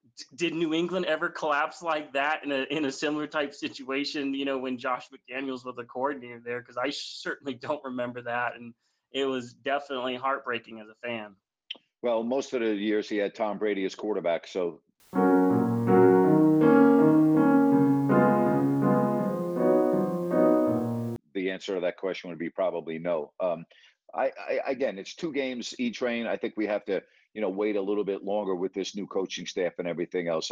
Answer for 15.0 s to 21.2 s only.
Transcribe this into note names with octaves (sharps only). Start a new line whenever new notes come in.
F#3 C#4 F#4 A#4
A#2
F#3 C#4 F#4 A#4
D#3
A#3 C#4
D#3
A#3 C#4
C#3
G#3 B3 F4
C#3
G#3 B3 F4
F3
B3 D#4 F#4 C#5
F3
B3 D#4 F#4 C#5
A#2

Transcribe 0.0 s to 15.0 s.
did New England ever collapse like that in a in a similar type situation? You know, when Josh McDaniels was the coordinator there, because I certainly don't remember that, and it was definitely heartbreaking as a fan. Well, most of the years he had Tom Brady as quarterback, so